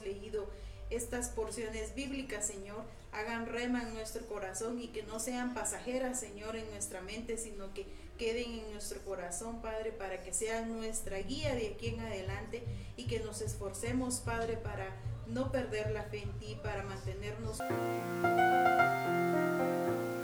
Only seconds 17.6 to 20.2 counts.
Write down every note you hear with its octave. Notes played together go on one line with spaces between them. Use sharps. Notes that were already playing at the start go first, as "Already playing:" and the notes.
Already playing: C4 F5
A#2
F3
A#2 F5
F#5
C4 F#5
F5
C3 F5
F3
D#4
C4
A#2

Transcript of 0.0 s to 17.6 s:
leído estas porciones bíblicas, Señor, hagan rema en nuestro corazón y que no sean pasajeras, Señor, en nuestra mente, sino que queden en nuestro corazón, Padre, para que sean nuestra guía de aquí en adelante y que nos esforcemos, Padre, para no perder la fe en ti, para mantenernos